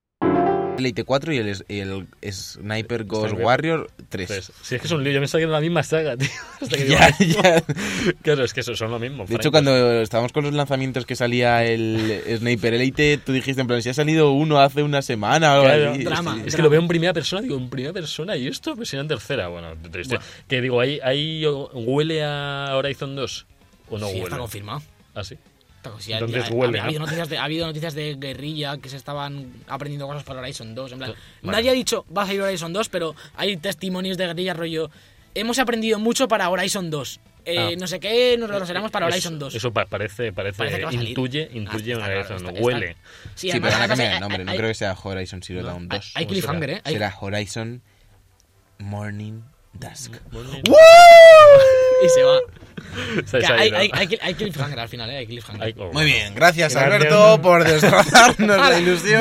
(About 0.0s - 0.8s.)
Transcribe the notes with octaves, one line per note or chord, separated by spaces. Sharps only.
F#2 D3 F#3 E4
F4
G4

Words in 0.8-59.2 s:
Elite 4 y el, el Sniper Ghost Sniper- Warrior 3. Pues, si es que es un lío, yo me que en la misma saga, tío. Hasta que Ya, ya. Claro, es que eso son lo mismo. De hecho, cuando estábamos con los lanzamientos que salía el Sniper Elite, tú dijiste en plan, si ha salido uno hace una semana o algo Claro. así. Drama. Sí. Es que lo veo en primera persona, digo, en primera persona, ¿y esto? Pues si era en tercera, bueno, triste. Bueno. Que digo, ¿ahí, ahí huele a Horizon 2? ¿O no sí, huele? está confirmado. ¿Ah, sí? Entonces ha- huele, ha, habido noticias de, ha habido noticias de guerrilla que se estaban aprendiendo cosas para Horizon 2. En plan, Vale. nadie ha dicho va a salir Horizon 2, pero hay testimonios de guerrilla rollo. Hemos aprendido mucho para Horizon 2. Eh, Ah. No sé qué, nos lo reservamos para Horizon 2. Eso pa- parece, parece, Parece intuye, Ah, intuye está una claro, Horizon, está- está- huele. Sí, Sí, pero van a cambiar hay- el nombre. No hay- creo que sea Horizon Zero no, Dawn hay- 2. Hay cliffhanger, ¿eh? Hay- Será Horizon Morning Dusk. y se va. Se Que ha hay, hay, hay, hay cliffhanger al final, ¿eh? Hay cliffhanger. Hay- oh, Muy bien, gracias. Alberto por destrozarnos la ilusión.